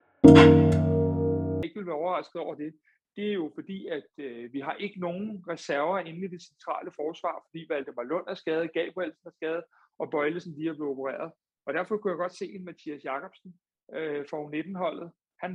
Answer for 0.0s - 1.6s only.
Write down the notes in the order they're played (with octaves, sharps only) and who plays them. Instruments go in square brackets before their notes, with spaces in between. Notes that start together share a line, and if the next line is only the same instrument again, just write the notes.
[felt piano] F#2 D#3 A#3